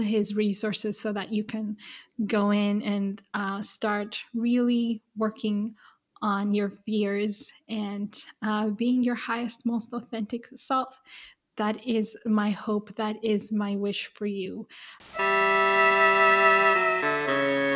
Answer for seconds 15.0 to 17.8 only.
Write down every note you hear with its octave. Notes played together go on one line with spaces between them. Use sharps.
G3 E5
F#3
D3
C#3 C#5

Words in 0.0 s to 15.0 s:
his resources so that you can go in and uh, start really working on your fears and uh, being your highest, most authentic self. That is my hope. That is my wish for you